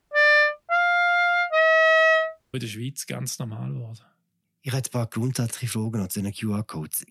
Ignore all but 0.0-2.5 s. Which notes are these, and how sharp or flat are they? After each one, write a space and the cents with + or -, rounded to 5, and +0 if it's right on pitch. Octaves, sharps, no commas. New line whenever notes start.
D5 +20
F5 +10
E5 -45